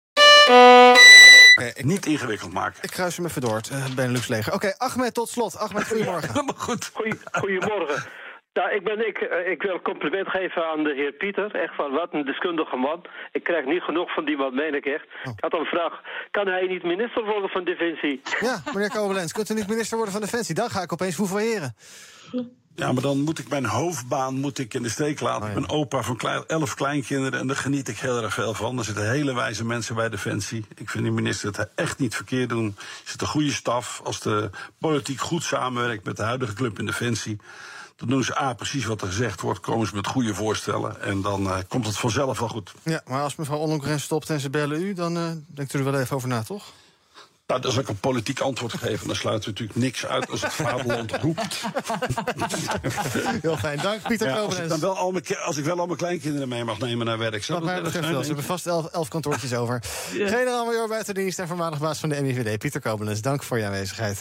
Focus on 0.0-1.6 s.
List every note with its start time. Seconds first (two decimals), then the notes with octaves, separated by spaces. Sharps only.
0.18 D5
0.50 B3
0.98 B6